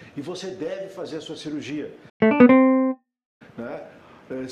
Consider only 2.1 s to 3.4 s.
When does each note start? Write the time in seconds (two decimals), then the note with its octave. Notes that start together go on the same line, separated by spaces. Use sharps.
2.22 A3
2.31 D4
2.40 B3
2.49 C4